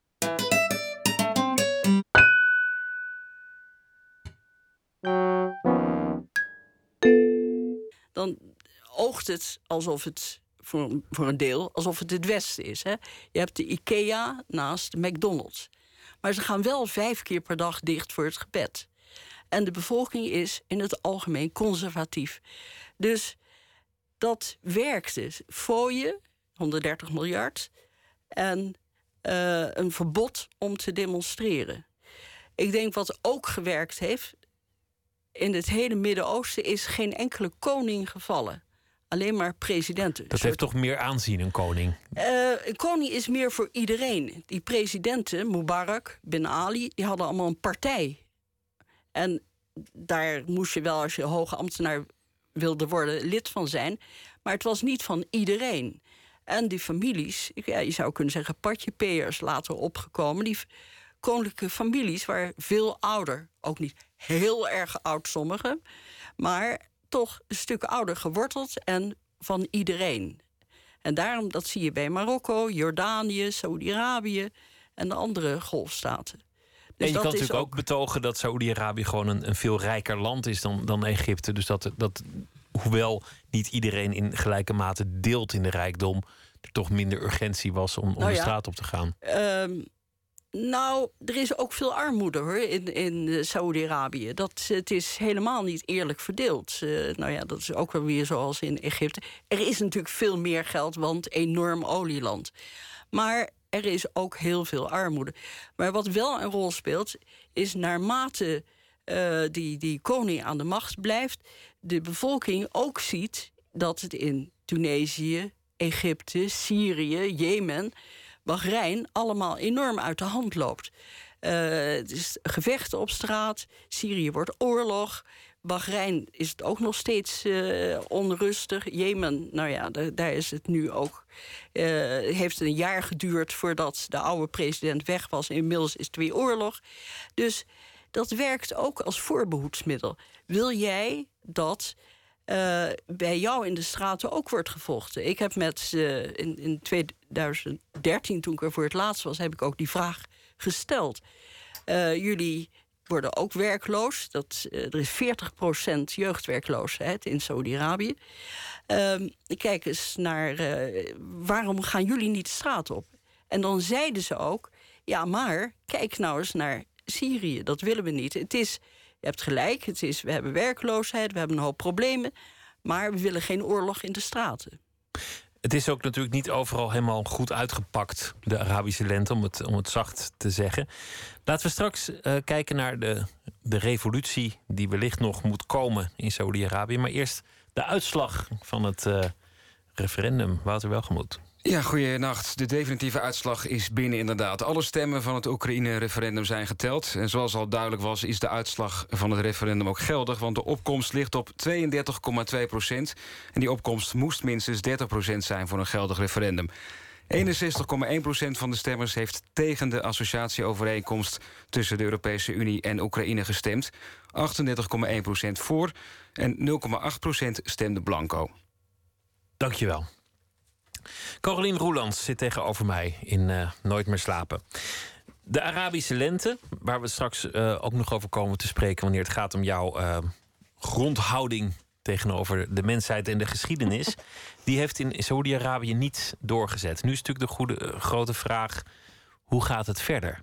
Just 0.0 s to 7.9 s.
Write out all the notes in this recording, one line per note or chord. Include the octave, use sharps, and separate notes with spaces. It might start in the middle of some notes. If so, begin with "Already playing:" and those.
E3
B4
E5
D5
A#5
A3
C4
C#5
G3
F#6 D#7
F#3 G5 G6
D#2 F3 B3 C#4
G#6
B3 F4 A4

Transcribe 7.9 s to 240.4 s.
dan oogt het alsof het voor, voor een deel alsof het het Westen is. Hè? Je hebt de IKEA naast de McDonald's. Maar ze gaan wel vijf keer per dag dicht voor het gebed. En de bevolking is in het algemeen conservatief. Dus dat werkte. Fooien, 130 miljard. En uh, een verbod om te demonstreren. Ik denk wat ook gewerkt heeft. In het hele Midden-Oosten is geen enkele koning gevallen alleen maar presidenten. Dat heeft toch meer aanzien, een koning? Uh, een koning is meer voor iedereen. Die presidenten, Mubarak, Ben Ali, die hadden allemaal een partij. En daar moest je wel, als je hoge ambtenaar wilde worden, lid van zijn. Maar het was niet van iedereen. En die families, ja, je zou kunnen zeggen patjepeers later opgekomen... die koninklijke families waren veel ouder. Ook niet heel erg oud sommigen, maar toch een stuk ouder geworteld en van iedereen. En daarom, dat zie je bij Marokko, Jordanië, Saoedi-Arabië en de andere golfstaten. Dus en je kan natuurlijk ook, betogen dat Saoedi-Arabië gewoon een, een, veel rijker land is dan, dan Egypte. Dus dat, dat, hoewel niet iedereen in gelijke mate deelt in de rijkdom, er toch minder urgentie was om, om nou de straat op te gaan. Um, nou, er is ook veel armoede hoor, in, in eh, Saoedi-Arabië. Het is helemaal niet eerlijk verdeeld. Uh, nou ja, dat is ook wel weer zoals in Egypte. Er is natuurlijk veel meer geld, want enorm olieland. Maar er is ook heel veel armoede. Maar wat wel een rol speelt, is naarmate uh, die, die koning aan de macht blijft... de bevolking ook ziet dat het in Tunesië, Egypte, Syrië, Jemen Bahrein allemaal enorm uit de hand loopt. Uh, het is gevechten op straat, Syrië wordt oorlog. Bahrein is het ook nog steeds uh, onrustig. Jemen, nou ja, daar is het nu ook. Uh, heeft een jaar geduurd voordat de oude president weg was. Inmiddels is het weer oorlog. Dus dat werkt ook als voorbehoedsmiddel. Wil jij dat bij jou in de straten ook wordt gevochten. Ik heb met uh, in, in 2013, toen ik er voor het laatst was, heb ik ook die vraag gesteld. Uh, jullie worden ook werkloos. Dat, er is 40% jeugdwerkloosheid in Saudi-Arabië. Ehm, kijk eens naar waarom gaan jullie niet de straat op? En dan zeiden ze ook: ja, maar kijk nou eens naar Syrië. Dat willen we niet. Het is, je hebt gelijk, het is, we hebben werkloosheid, we hebben een hoop problemen. Maar we willen geen oorlog in de straten. Het is ook natuurlijk niet overal helemaal goed uitgepakt, de Arabische lente, om het, om het zacht te zeggen. Laten we straks uh, kijken naar de, de revolutie die wellicht nog moet komen in Saudi-Arabië. Maar eerst de uitslag van het uh, referendum, Wouter Welgemoed. Ja, goeienacht. De definitieve uitslag is binnen inderdaad. Alle stemmen van het Oekraïne-referendum zijn geteld. En zoals al duidelijk was, is de uitslag van het referendum ook geldig... want de opkomst ligt op 32,2 procent. En die opkomst moest minstens 30 procent zijn voor een geldig referendum. 61,1 procent van de stemmers heeft tegen de associatieovereenkomst... tussen de Europese Unie en Oekraïne gestemd. 38,1 procent voor en 0,8 procent stemde blanco. Dankjewel. Caroline Roelands zit tegenover mij in uh, Nooit meer slapen. De Arabische lente, waar we straks uh, ook nog over komen te spreken... wanneer het gaat om jouw uh, grondhouding tegenover de mensheid en de geschiedenis... die heeft in Saoedi-Arabië niet doorgezet. Nu is natuurlijk de goede, grote vraag, hoe gaat het verder?